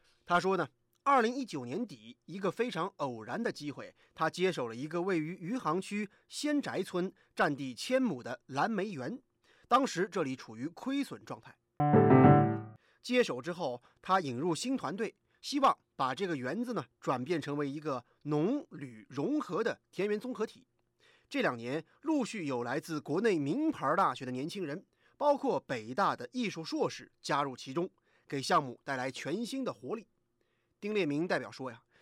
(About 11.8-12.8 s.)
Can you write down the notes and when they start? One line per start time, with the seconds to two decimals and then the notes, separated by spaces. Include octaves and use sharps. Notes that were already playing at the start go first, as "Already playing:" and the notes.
Already playing: D3
11.93 A2 G3 E4 A4
12.10 C3
12.24 A2 D3 G3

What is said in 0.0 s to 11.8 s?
他说呢，二零一九年底，一个非常偶然的机会，他接手了一个位于余杭区仙宅村、占地千亩的蓝莓园。当时这里处于亏损状态。